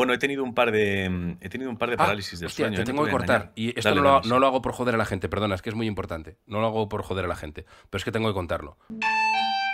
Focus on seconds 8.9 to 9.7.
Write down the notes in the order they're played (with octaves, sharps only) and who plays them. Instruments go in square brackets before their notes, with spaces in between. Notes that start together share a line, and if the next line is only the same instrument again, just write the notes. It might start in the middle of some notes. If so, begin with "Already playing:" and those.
Already playing: [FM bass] A3
[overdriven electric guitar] A5
G5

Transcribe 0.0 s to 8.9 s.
Bueno, he tenido un par de mm, he tenido un par de Ah, parálisis del hostia, sueño. te ¿eh? No tengo que cortar. engañar. Y esto Dale, no, lo, no hago por joder a la gente, perdona, es que es muy importante. No lo hago por joder a la gente, pero es que tengo que contarlo.